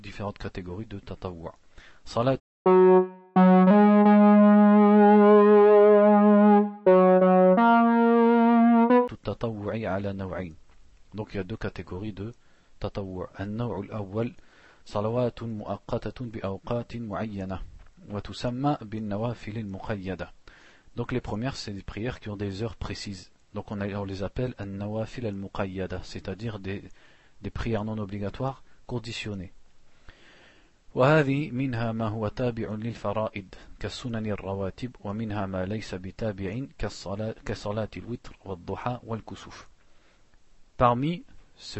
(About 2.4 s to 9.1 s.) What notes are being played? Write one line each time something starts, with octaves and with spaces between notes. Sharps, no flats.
F#3
F#3
F#3
G#3
G#3
F#3
F#3
A#3
B3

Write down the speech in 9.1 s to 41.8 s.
ou tatawwa'i ala naw'in. Donc il y a deux catégories de tatawwa. An-naw'u al-awwal, salawatun mu'aqqatatun bi awqatin mu'ayyana. Wa tusamma bin nawafil al-muqayyada. Donc les premières, c'est des prières qui ont des heures précises. Donc on, a, on les appelle an-nawafil al-muqayyada, c'est-à-dire des, des prières non obligatoires conditionnées. وهذه منها ما هو تابع للفرائض كالسنن الرواتب ومنها ما ليس بتابع كالصلاة, كصلاة الوتر والضحى والكسوف. Parmi ce